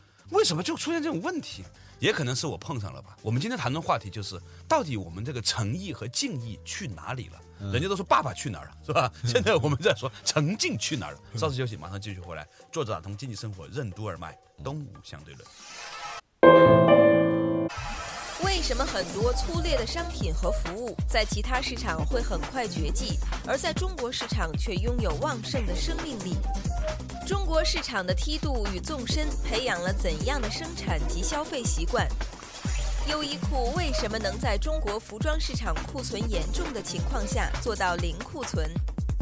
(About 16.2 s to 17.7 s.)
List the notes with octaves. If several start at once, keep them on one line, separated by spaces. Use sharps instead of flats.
E3 C5
A2
E3 D5